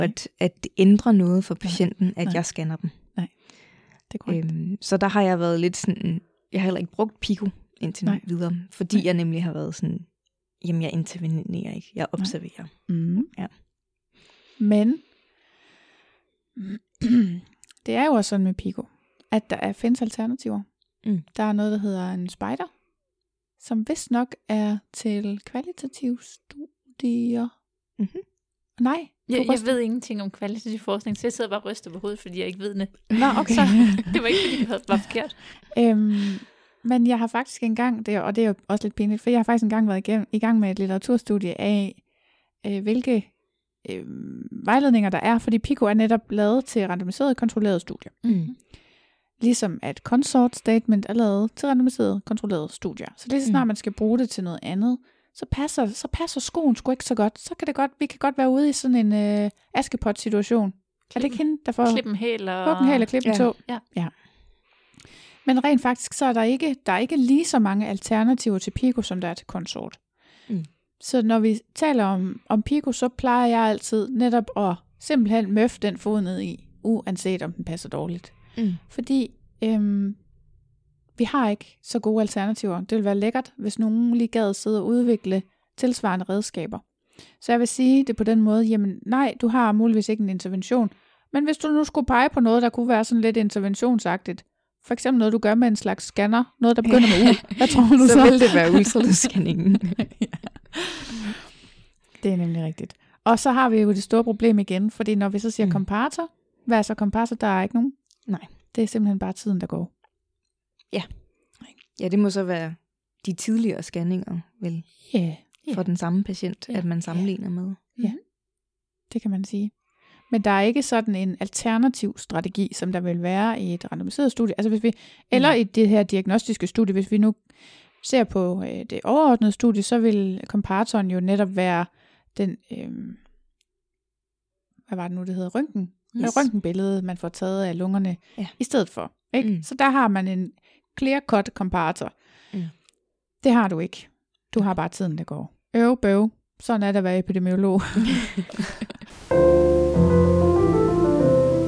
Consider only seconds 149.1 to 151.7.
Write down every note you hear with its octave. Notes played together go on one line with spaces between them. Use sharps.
D2 D3 F3 C5
F1 F2 C3 B4
B4
C5
F4
A1 G2 E3 G4
A4
F4
D4
E2 C3 E3 C4
E4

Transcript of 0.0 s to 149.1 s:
at, at det ændrer noget for patienten, at Nej. jeg scanner dem. Det er. Øhm, så der har jeg været lidt sådan, jeg har heller ikke brugt Pico indtil Nej. videre, fordi Nej. jeg nemlig har været sådan, jamen jeg intervenerer ikke, jeg observerer. Mm. Ja. Men det er jo også sådan med Pico, at der er, findes alternativer. Mm. Der er noget, der hedder en spider, som vist nok er til kvalitative studier. Mhm. Nej, Jeg, jeg ved ingenting om kvalitativ forskning, så jeg sidder bare og ryster på hovedet, fordi jeg ikke ved det. Nå, okay. Så det var ikke, fordi det var forkert. Øhm, men jeg har faktisk engang, det, og det er jo også lidt pinligt, for jeg har faktisk engang været igennem, i gang med et litteraturstudie af, øh, hvilke øh, vejledninger, der er, fordi PICO er netop lavet til randomiseret kontrolleret studier. Mm. Ligesom at consort statement er lavet til randomiseret kontrolleret studier. Så lige så snart Mm. man skal bruge det til noget andet, så passer, så passer skoen sgu ikke så godt. Så kan det godt, vi kan godt være ude i sådan en øh, askepot-situation. Er det ikke hende, der får Klip en hæl og... huggen hæl og klippe en Ja. tå? Ja. ja. Men rent faktisk, så er der ikke, der er ikke lige så mange alternativer til Pico, som der er til Consort. Mm. Så når vi taler om, om Pico, så plejer jeg altid netop at simpelthen møffe den fod ned i, uanset om den passer dårligt. Mm. Fordi øhm, vi har ikke så gode alternativer. Det ville være lækkert, hvis nogen lige gad sidde og udvikle tilsvarende redskaber. Så jeg vil sige det på den måde, jamen nej, du har muligvis ikke en intervention, men hvis du nu skulle pege på noget, der kunne være sådan lidt interventionsagtigt, for eksempel noget, du gør med en slags scanner, noget, der begynder med U, hvad tror du så? Så vil det være ultralydsscanningen. Det er nemlig rigtigt. Og så har vi jo det store problem igen, fordi når vi så siger mm. komparator, hvad er så komparator? Der er ikke nogen. Nej. Det er simpelthen bare tiden, der går. ja, det må så være de tidligere scanninger, vel, Ja, yeah, for den samme patient, Ja. at man sammenligner med. det kan man sige. Men der er ikke sådan en alternativ strategi, som der vil være i et randomiseret studie. Altså hvis vi, eller i det her diagnostiske studie, hvis vi nu ser på øh, det overordnede studie, så vil komparatoren jo netop være den, øh, hvad var det nu, det hedder, røntgen, yes. Røntgenbillede, man får taget af lungerne Ja. i stedet for. Ikke? Mm. Så der har man en clear-cut komparator. Mm. Det har du ikke. Du har bare tiden, der går. Øv, bøv. Sådan er det at være epidemiolog.